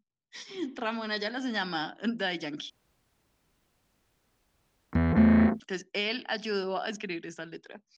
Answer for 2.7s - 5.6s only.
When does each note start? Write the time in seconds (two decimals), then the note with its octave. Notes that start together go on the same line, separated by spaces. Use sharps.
4.95 E2
5.16 E2 A3